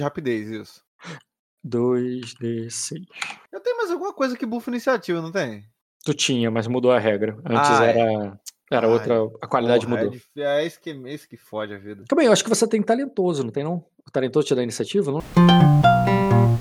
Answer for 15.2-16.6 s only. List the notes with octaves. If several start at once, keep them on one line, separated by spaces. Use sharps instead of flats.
F3
G5
D3
B1 F5
G3
A#2